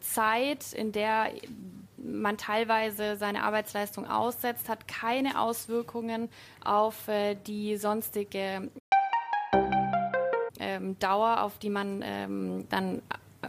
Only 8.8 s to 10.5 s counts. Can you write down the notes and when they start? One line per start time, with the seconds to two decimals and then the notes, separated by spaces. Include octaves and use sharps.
8.92 G5
9.13 A#5
9.33 G#5
9.53 C2 C3 G3 G5
9.72 G5
9.93 F5
10.14 C5
10.33 A#4